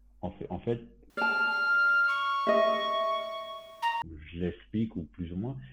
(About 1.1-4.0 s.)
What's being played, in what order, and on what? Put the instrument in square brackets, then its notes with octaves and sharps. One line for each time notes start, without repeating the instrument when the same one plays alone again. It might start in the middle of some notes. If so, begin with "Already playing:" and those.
[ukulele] D5 A5 [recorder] F6
[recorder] C#6
[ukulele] D#5 E5
[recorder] A#5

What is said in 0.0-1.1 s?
en fait, en fait,